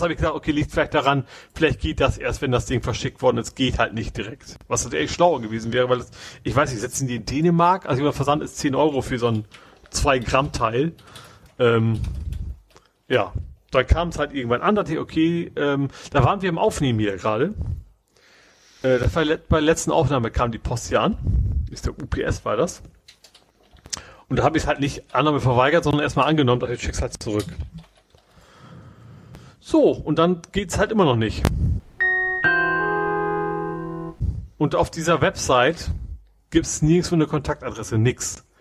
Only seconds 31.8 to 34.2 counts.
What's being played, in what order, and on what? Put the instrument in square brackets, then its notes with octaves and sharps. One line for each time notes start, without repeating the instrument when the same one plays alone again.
[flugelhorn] F#4 [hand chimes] A#6
[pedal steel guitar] E3 F#4 C5 [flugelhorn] F4 [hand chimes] G6
[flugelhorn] G#4